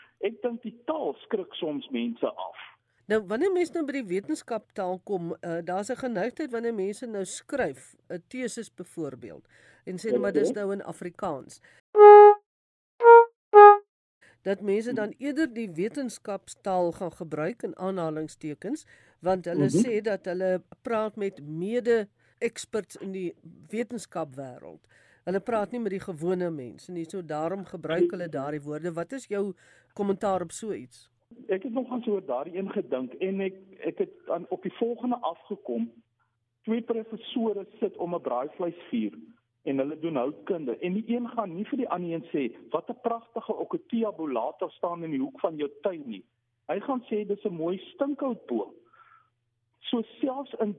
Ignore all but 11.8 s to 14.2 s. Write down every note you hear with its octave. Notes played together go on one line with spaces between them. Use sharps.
G#4
A#4
G#4